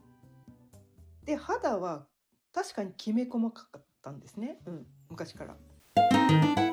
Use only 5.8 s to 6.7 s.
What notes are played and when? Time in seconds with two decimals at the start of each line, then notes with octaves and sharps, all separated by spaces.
5.97 F5
6.11 C4 D#4
6.29 D#3
6.42 D4
6.57 E4 F#5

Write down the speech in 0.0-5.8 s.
で肌は確かにきめ細かかったんですね、うん、昔から。